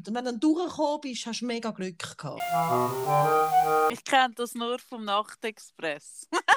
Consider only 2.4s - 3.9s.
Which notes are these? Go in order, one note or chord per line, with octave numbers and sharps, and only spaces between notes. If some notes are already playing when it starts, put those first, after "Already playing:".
Already playing: F5
E3
B2
C3
D3 G5
D#3
F#5
D#3 G5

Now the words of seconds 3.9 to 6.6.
Ich kenne das nur vom Nachtexpress,